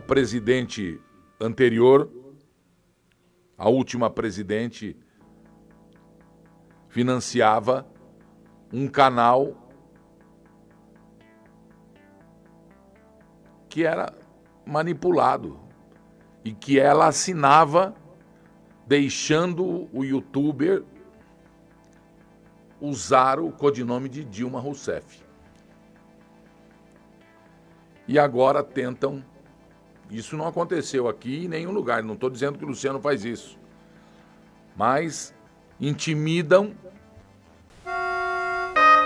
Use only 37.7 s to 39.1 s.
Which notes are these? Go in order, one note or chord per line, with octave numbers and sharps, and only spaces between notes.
F#4 F5
D4 C5 D#5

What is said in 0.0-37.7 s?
presidente anterior, a última presidente, financiava um canal que era manipulado e que ela assinava deixando o youtuber usar o codinome de Dilma Rousseff e agora tentam. Isso não aconteceu aqui em nenhum lugar. Não estou dizendo que o Luciano faz isso. Mas intimidam